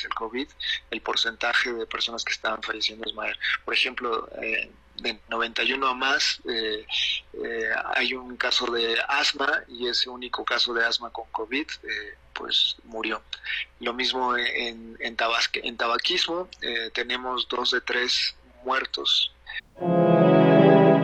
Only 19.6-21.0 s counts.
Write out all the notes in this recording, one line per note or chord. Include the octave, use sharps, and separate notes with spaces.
C#3 E3 F3 G#3 C#4 E4
F#3
G3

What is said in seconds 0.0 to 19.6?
el COVID, el porcentaje de personas que están falleciendo es mayor. Por ejemplo, eh, de 91 a más, eh, eh, hay un caso de asma y ese único caso de asma con COVID, eh, pues murió. Lo mismo en, en, tabasque, en tabaquismo, eh, tenemos dos de tres muertos